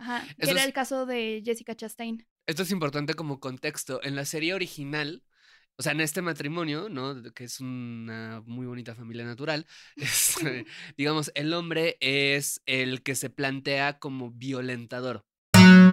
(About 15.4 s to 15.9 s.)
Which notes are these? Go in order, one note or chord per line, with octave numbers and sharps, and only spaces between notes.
F#3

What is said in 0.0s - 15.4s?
Ajá, que era es- el caso de Jessica Chastain. Esto es importante como contexto. En la serie original, o sea, en este matrimonio, ¿no? Que es una muy bonita familia natural, este, digamos, el hombre es el que se plantea como violentador,